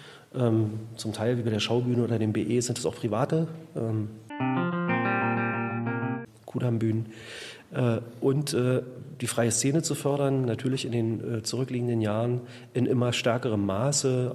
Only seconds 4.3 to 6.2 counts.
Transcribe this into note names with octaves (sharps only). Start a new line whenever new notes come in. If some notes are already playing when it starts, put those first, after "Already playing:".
Already playing: D4
C3
F3
F3
A#2 C4
G3
A#2
G3
A#2
A#2
C3 A#3
C3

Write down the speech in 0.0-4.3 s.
Ähm, zum Teil, wie bei der Schaubühne oder dem BE, sind es auch private ähm,